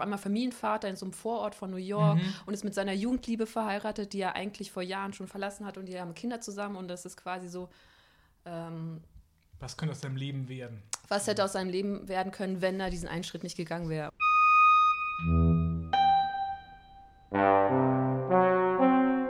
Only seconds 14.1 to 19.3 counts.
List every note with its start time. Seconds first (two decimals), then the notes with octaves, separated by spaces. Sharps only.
14.21 D#6
15.20 E2
15.93 G5
17.33 G2
17.69 C3
18.29 F#3
18.79 C4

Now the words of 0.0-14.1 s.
einmal Familienvater in so einem Vorort von New York Mhm. und ist mit seiner Jugendliebe verheiratet, die er eigentlich vor Jahren schon verlassen hat und die haben Kinder zusammen und das ist quasi so, ähm, Was könnte aus deinem Leben werden? was hätte aus seinem Leben werden können, wenn er diesen einen Schritt nicht gegangen wäre